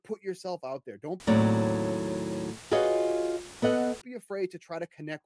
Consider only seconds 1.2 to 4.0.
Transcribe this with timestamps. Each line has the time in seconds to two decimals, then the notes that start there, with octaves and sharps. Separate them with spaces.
1.27 D#2 A2 F#3 C4 C#5 D5
2.71 F4 F#4 G#4 B4 C#5 D#5
3.62 B3 A4 D#5 F#5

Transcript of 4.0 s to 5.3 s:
be afraid to try to connect